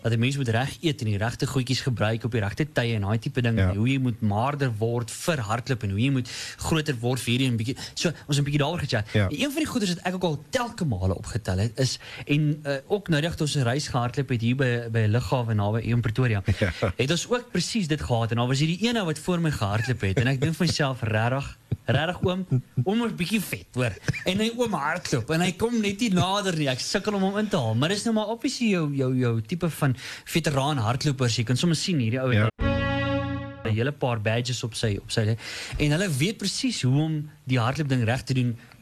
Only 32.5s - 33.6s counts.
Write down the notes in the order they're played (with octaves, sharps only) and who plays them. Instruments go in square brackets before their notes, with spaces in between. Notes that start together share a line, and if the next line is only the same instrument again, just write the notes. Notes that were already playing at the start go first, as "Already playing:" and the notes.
[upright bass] F2 A#2 [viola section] C#4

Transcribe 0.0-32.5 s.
Dat 'n mens moet reg eet en die regte goedjies gebruik op die regte tye en daai tipe ding, Ja. hoe jy moet maarder word vir hardloop en hoe jy moet groter word vir hierdie en bietjie so ons 'n bietjie daaroor gechat. Ja. En een van die goeders wat ek ook al telke male opgetel het is en uh, ook nou toe ons reis gehardloop het hier by by 'n lughawe naby in Pretoria. Ja. Het ons ook presies dit gehad en daar was hierdie een wat voor my gehardloop het en ek dink vir myself regtig regtig oom oom is bietjie vet hoor. En hy oom hardloop en hy kom net nie nader nie. Ek sukkel om hom in te haal maar dis nou maar obviously jou jou jou tipe van veteraan hardlopers jy kan sommer sien hierdie ou het Ja.